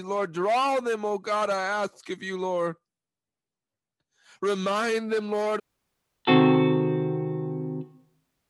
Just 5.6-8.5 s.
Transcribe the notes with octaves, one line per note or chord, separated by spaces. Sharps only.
C3 D#3 C4 F#4 A4